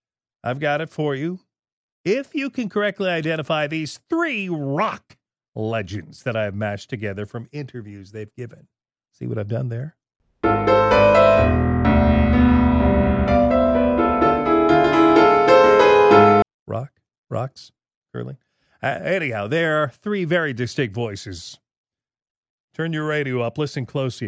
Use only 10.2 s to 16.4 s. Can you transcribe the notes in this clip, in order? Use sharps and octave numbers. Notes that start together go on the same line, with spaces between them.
G#1 F4 A4
A4 C5
G#1 B4 D5
C5 E5
E1
D2
B3
C2
B3 D5 F5
C5 E5
B3 B4 D5
F4 A4
D3 F4 A4
E4 G#4
D3 F4
F4
E4 G#4
G#3 F4 A4
A4 C5
G#3
G#4 B4
G#2 F4 A4